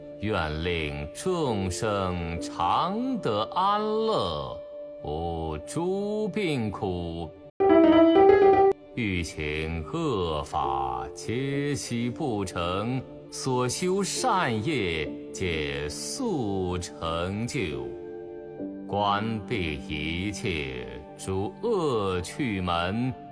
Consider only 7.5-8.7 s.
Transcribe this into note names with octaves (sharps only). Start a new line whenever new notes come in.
G4
E4
D#4
E4
G4
G#4
G4
G4